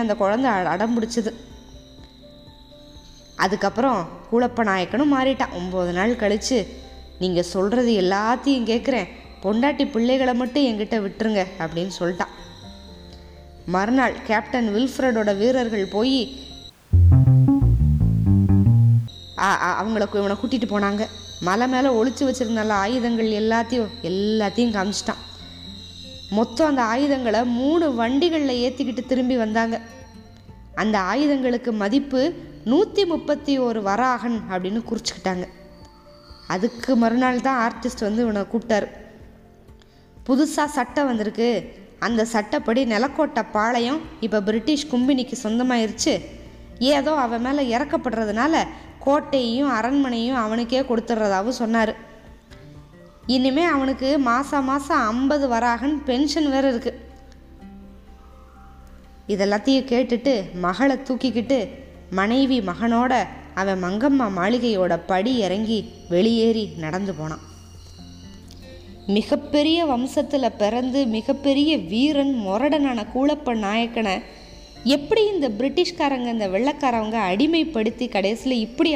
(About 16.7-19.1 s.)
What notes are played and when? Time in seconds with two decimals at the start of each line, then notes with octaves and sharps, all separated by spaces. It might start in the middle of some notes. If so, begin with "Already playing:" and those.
16.93 F2
17.12 C3
17.27 C3
17.48 C#4
17.61 A#1
17.80 D2
18.00 A1
18.26 G2
18.49 G2
18.66 A#2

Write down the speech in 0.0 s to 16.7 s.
அந்த குழந்தை அடம் பிடிச்சது அதுக்கப்புறம் கூலப்ப நாயக்கனும் மாறிட்டான். ஒம்பது நாள் கழித்து நீங்கள் சொல்கிறது எல்லாத்தையும் கேட்குறேன் பொண்டாட்டி பிள்ளைகளை மட்டும் என்கிட்ட விட்டுருங்க அப்படின்னு சொல்லிட்டான். மறுநாள் கேப்டன் வில்ஃப்ரடோட வீரர்கள் போய்